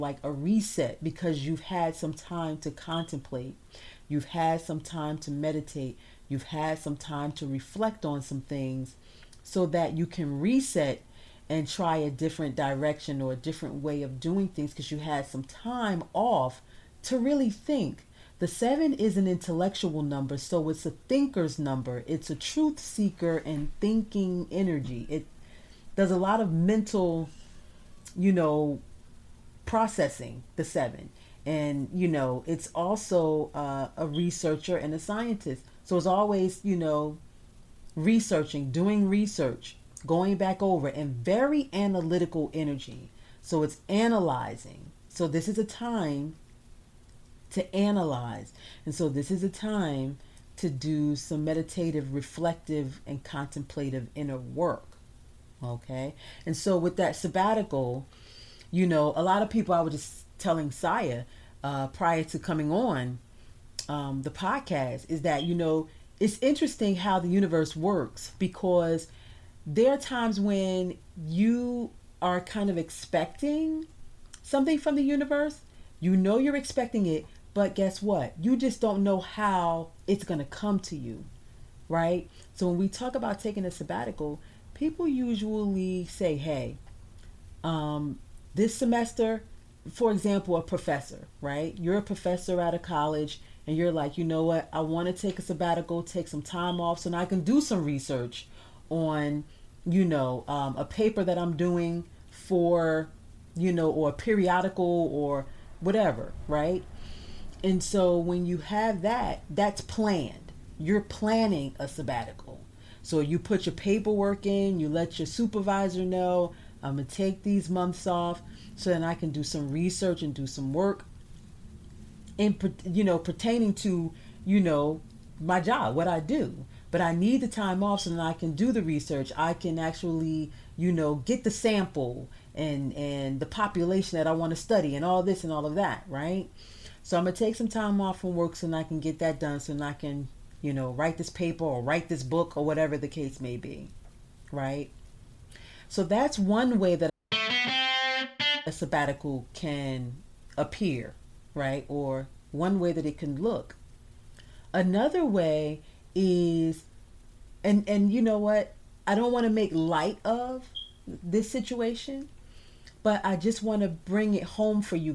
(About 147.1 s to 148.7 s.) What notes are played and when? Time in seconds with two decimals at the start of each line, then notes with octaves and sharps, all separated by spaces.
147.32 A3
147.50 B3
147.68 C4
148.40 D4